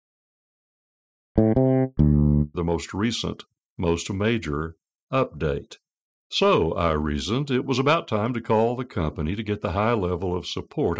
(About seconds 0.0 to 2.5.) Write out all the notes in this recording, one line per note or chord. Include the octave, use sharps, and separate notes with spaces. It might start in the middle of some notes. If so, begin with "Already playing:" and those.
A2
C3
D2